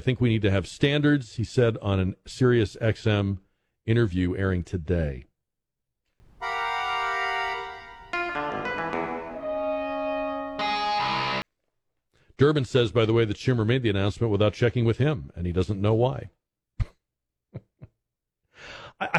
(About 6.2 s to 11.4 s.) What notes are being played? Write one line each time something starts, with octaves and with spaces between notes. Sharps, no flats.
G4 A#4 F5 F#5 A#5 B5
F4
D3
G#1
B4
E3
E2
C#4 D#5
G#3 G#4
C2